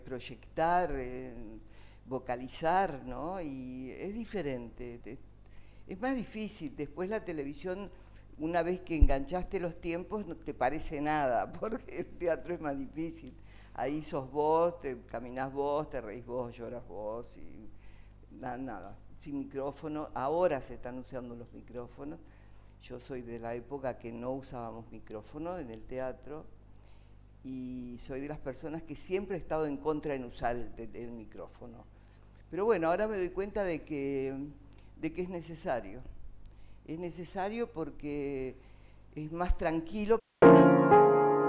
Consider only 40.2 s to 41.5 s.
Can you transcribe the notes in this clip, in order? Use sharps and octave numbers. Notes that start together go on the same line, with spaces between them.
D3 F3 A#3 C#4 E4 A#4
G#4